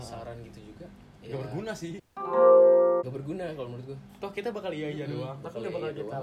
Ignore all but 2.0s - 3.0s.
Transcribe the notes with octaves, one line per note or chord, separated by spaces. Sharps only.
G4
F3
A#3